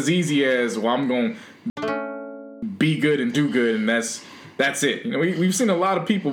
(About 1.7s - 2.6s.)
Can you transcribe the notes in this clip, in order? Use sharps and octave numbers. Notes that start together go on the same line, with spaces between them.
D4
A3
C#4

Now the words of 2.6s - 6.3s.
be good and do good, and that's that's it. You know, we, we've seen a lot of people